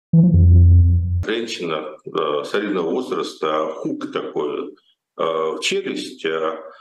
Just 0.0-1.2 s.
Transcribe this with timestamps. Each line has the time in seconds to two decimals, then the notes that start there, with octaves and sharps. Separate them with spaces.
0.13 E3
0.23 F3
0.34 F2